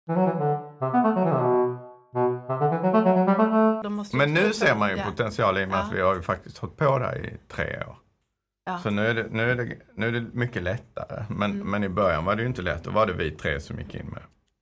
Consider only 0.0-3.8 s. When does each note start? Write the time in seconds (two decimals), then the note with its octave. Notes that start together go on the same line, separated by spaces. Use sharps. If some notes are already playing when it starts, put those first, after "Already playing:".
0.09 E3
0.16 F#3
0.26 E3
0.38 D3
0.82 C3
0.93 B3
1.04 A3
1.16 F#3
1.24 E3
1.32 C3
1.40 B2
2.15 B2
2.49 C3
2.60 D3
2.71 E3
2.83 F#3
2.93 A3
3.05 F#3
3.16 F#3
3.27 G3
3.38 A3
3.49 A3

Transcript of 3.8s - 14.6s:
De måste Men nu ser man ju potential i och med ja. att vi har ju faktiskt hållit på där i tre år. Ja. Så nu är, det, nu, är det, nu är det mycket lättare. Men, mm. men i början var det ju inte lätt. Då var det vi tre som gick in med